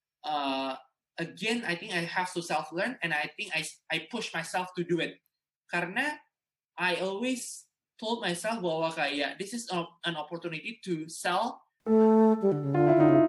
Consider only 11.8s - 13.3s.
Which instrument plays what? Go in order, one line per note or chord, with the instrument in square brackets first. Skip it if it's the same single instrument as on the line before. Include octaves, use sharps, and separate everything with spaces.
[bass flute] A3 [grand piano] A4
[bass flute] G3
D3
C#3
[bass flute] D3 [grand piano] F4
[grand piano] E4
[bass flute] D3 [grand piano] D#4
[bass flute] C#3 [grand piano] E4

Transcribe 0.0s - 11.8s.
uh, again I think I have to self learn and I think I I push myself to do it. Karena I always told myself bahwa kayak this is a, an opportunity to sell